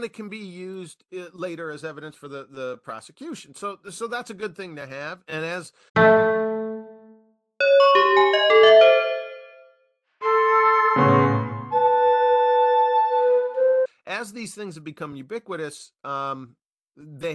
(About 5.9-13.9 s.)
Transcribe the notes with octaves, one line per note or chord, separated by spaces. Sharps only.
A3
C#5
C#6
G4
G#5
D#5
A4
E5
C5
A4 C6
A2 C#3 B3 C#5
B4 A5
B4
C5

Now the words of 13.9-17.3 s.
as these things have become ubiquitous, um, they